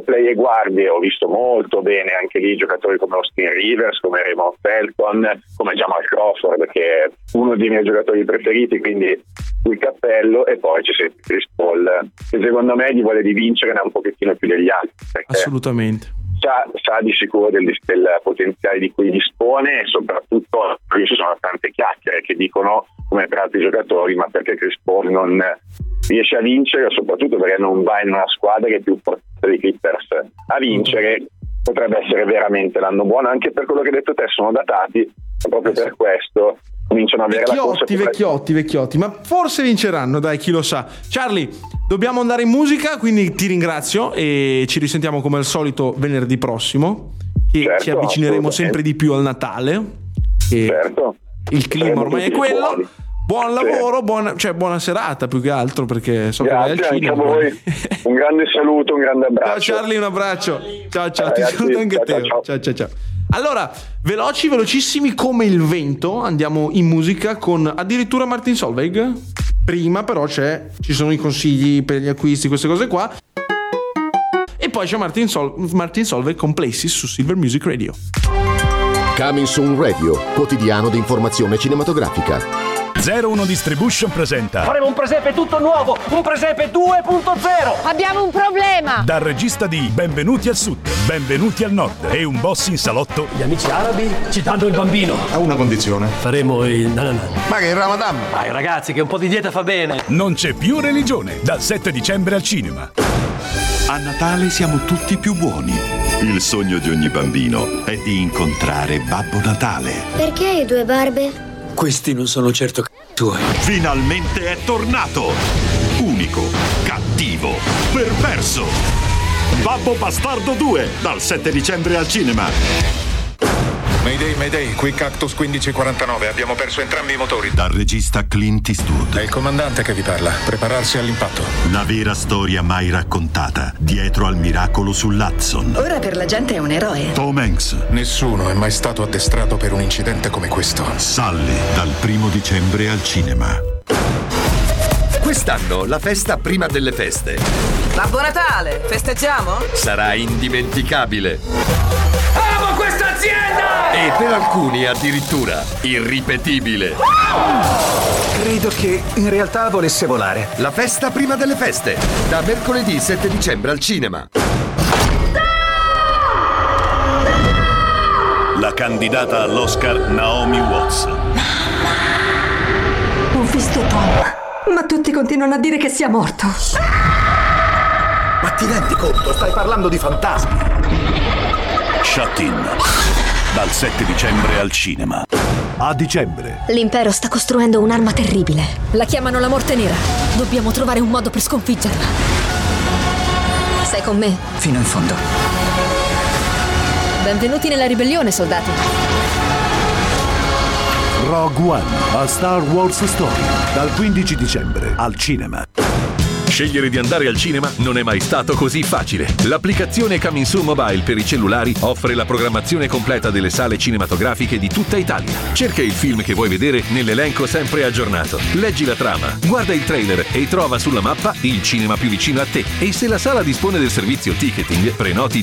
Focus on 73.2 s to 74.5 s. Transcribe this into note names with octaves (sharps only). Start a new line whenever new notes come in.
C#5
G#4
B4
D#4
G5
F#4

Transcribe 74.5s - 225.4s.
e poi c'è Martin, Sol- Martin Solveig con Places su Silver Music Radio. Coming Soon Radio, quotidiano di informazione cinematografica. 01 Distribution presenta Faremo un presepe tutto nuovo, un presepe 2.0. Abbiamo un problema! dal regista di Benvenuti al Sud, Benvenuti al Nord e un boss in salotto Gli amici arabi ci danno il bambino. Ha una condizione. Faremo il nanana. Ma che il Ramadan? Dai ragazzi che un po' di dieta fa bene. Non c'è più religione dal 7 dicembre al cinema. A Natale siamo tutti più buoni. Il sogno di ogni bambino è di incontrare Babbo Natale. Perché hai due barbe? Questi non sono certo c- tuoi. Finalmente è tornato! Unico, cattivo, perverso! Babbo Bastardo 2, dal 7 dicembre al cinema. Mayday, Mayday, qui Cactus 1549. Abbiamo perso entrambi i motori. Dal regista Clint È Eastwood. il comandante che vi parla. Prepararsi all'impatto. La vera storia mai raccontata, dietro al miracolo sull'Hudson. Ora per la gente è un eroe. Tom Hanks, Nessuno è mai stato addestrato per un incidente come questo. Sally, dal primo dicembre al cinema. Quest'anno la festa prima delle feste Babbo Natale, festeggiamo? sarà indimenticabile Amo questa azienda! e per alcuni addirittura irripetibile. Credo che in realtà volesse volare. La festa prima delle feste, da mercoledì 7 dicembre al cinema. La candidata all'Oscar Naomi Watts. Ho visto Tom. Ma tutti continuano a dire che sia morto. Ma ti rendi conto? Stai parlando di fantasmi. Shut In. Dal 7 dicembre al cinema. A dicembre. L'impero sta costruendo un'arma terribile. La chiamano la morte nera. Dobbiamo trovare un modo per sconfiggerla. Sei con me? Fino in fondo. Benvenuti nella ribellione, soldati. Rogue One, a Star Wars Story. Dal 15 dicembre al cinema. Scegliere di andare al cinema non è mai stato così facile. L'applicazione Coming Soon Mobile per i cellulari offre la programmazione completa delle sale cinematografiche di tutta Italia. Cerca il film che vuoi vedere nell'elenco sempre aggiornato. Leggi la trama, guarda il trailer e trova sulla mappa il cinema più vicino a te. E se la sala dispone del servizio ticketing, prenoti